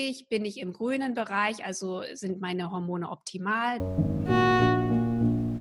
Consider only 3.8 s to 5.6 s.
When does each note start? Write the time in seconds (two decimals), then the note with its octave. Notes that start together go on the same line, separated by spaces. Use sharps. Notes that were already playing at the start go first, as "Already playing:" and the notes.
Already playing: F#2
3.98 G#1
4.28 A#2 F#4
4.59 A#1
4.90 A#2
5.20 A#1